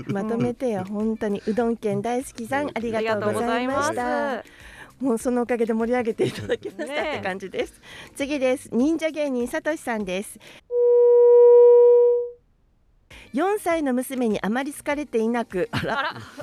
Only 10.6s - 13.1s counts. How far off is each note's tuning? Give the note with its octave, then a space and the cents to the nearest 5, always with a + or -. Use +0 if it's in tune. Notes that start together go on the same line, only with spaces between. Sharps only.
B4 -45